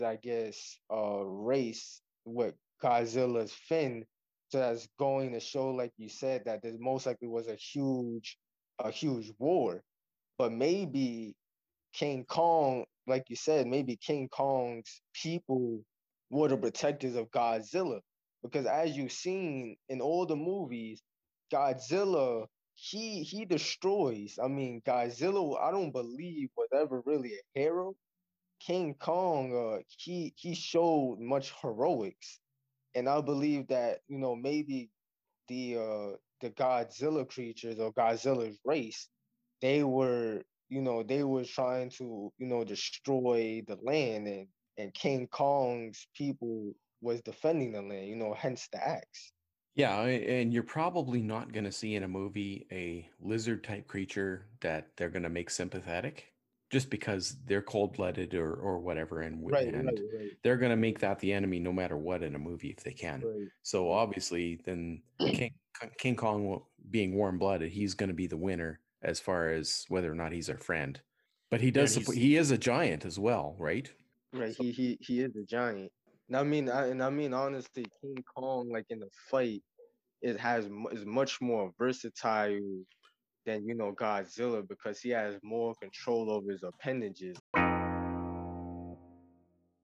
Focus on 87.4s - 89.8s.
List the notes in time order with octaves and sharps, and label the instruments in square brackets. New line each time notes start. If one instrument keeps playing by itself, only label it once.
[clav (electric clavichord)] F2 D#4 B4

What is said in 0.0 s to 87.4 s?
I guess, uh race with Godzilla's fin. So that's going to show, like you said, that there most likely was a huge, a huge war. But maybe King Kong like you said, maybe King Kong's people were the protectors of Godzilla. Because as you've seen in all the movies, Godzilla, he he destroys. I mean, Godzilla, I don't believe was ever really a hero. King Kong, uh, he he showed much heroics, and I believe that you know maybe the uh the Godzilla creatures or Godzilla's race, they were you know they were trying to you know destroy the land, and and King Kong's people was defending the land. You know, hence the axe. Yeah, and you're probably not going to see in a movie a lizard type creature that they're going to make sympathetic just because they're cold blooded or, or whatever. And, right, and right, right. they're going to make that the enemy no matter what in a movie if they can. So obviously, then King, King Kong being warm blooded, he's going to be the winner as far as whether or not he's our friend. But he does, yeah, he is a giant as well, right? Right. He, he, he is a giant. And I mean, I, and I mean, honestly, King Kong, like in the fight, it has is much more versatile than you know Godzilla because he has more control over his appendages.